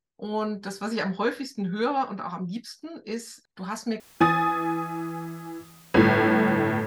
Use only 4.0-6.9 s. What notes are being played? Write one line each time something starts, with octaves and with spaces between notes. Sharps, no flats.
E3 G#5 D#6 A6
G1 A2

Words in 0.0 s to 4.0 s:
Und das, was ich am häufigsten höre und auch am liebsten, ist, du hast mir